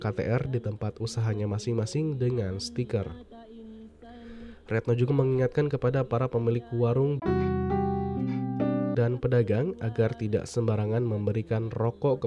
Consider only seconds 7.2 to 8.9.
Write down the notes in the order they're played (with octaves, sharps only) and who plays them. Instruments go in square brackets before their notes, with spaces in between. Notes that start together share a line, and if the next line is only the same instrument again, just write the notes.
[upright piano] E4
[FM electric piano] E2 C3 G3 [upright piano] F#4
[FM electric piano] E2 C3 G3 [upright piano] G4
[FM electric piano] B2 G3 C4
[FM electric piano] B2 G3 C4 [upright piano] D4